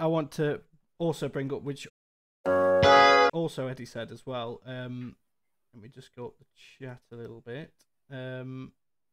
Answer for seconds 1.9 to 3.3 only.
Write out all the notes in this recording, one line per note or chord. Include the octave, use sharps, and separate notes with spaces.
F#2 C#5
C#4 G#4 B4 E5 F5